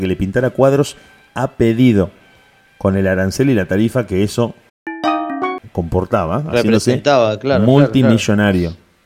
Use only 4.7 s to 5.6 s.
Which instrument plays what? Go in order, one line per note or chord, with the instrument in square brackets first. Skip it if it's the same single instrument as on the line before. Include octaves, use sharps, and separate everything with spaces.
[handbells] E4
[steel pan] D#4 G5 D#6 [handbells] F5 D6
[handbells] C#4
[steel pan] F#4 F#5 C#6